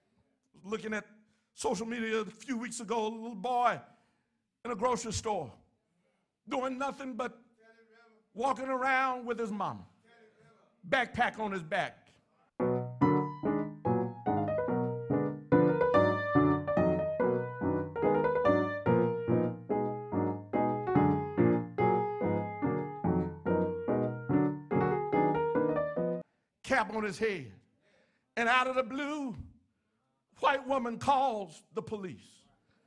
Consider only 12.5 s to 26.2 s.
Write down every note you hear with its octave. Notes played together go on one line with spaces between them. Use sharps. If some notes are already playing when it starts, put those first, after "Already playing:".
B2 F#3 B3
D3 F#3 A#3 D4 B5
D#3 G#3 D4
A#2 F#3 B3 G#5
G#2 D#3 G#3 D4 F#5
F5
D#5
B4
B2 F#3 B3 A#4
D3 G#3 B3 D4
D3 F3 B3 D4 B4
A#4
B4
G#2 F#3 D4 D5
F#2 D3 F#3 D4
D5
F2 D#3 F#3 D#5
D#5
B2 F#3 A#3 B4
F#2 D#3 F#3 D4
A#4
D#3 G#3 B3 G#4
A#4
B4
B4
G#2 F#3 D4 D5
A#2 F3 B3 A#4
A#2 F3 B3 D#4
B2 G#3 D#4 G#4
G#2 F#3 A#3 D4
B2 G#3 D#4 G#4
F#4
F#2 D3 G#3 D4 G#4
A#2 F3 A#3 D4
A#2 F#3 A#3 G#4
G#2 F3 G#3 B3
D3 F#3 A#3 D4
F2 D#3 F#3
F#2 F3 B3 D#4 A#4
B2 G#3 D#4
D3 F#3 D4
D3 F#3 A#3 G#4
F#4
G#4
D#3 F#3 B3 D4 G#4
A#4
D#3 A#3 D4 B4
D#5
D5
F3 B3 D#5